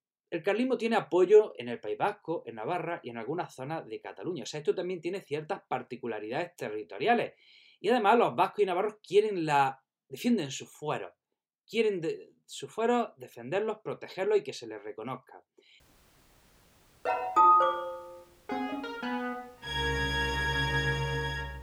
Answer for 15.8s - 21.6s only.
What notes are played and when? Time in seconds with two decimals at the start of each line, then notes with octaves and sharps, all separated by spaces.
17.05 B4 E5 F#5 A#5 B5
17.36 F4 A5 D#6
17.60 C5 D6
18.49 C4 G#4 F#5
18.69 C#4 D#5
18.83 A#4 F6
19.02 B3 G#5 F#6
19.63 C2 C#3 A#4 A#5 G#6